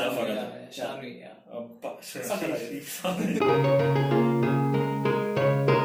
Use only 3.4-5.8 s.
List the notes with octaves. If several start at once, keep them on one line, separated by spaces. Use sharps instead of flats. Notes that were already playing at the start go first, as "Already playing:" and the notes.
G#4
C#3 A#4
C#5
C#3 A#4
G#4
A#3 F4
C#3 G#4
G#3 A#4
G#3 A#4
C#3 C#5
G#3 A#4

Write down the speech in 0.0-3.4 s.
ಶಾನ್ವಿ ಸಕ್ಕತ್ತಾಗಿದೆ.